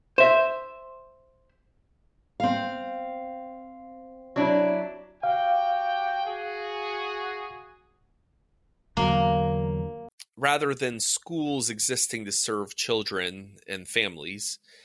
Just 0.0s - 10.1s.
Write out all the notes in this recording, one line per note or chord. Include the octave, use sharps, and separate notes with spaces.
C5 E5
C4 F5
F#3 D4 E4
F#4 G4 F5 G5
F#4 G#4
E2 D3 F#3 A#3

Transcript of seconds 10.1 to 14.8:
rather than schools existing to serve children and families,